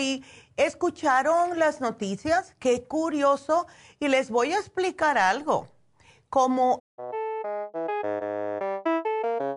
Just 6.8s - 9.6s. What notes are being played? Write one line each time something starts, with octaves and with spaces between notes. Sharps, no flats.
B2
A4
G#3
E3
G#4
G#2
G#2
G3
E4
A4
A#3
C#3